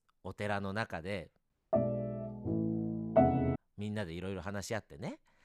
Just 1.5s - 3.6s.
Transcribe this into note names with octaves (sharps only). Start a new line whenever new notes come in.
B1 B2 G#3 D5 E5
A1 A2 E3
F1 E2 C#3 E5 F#5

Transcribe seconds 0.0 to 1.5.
お寺の中で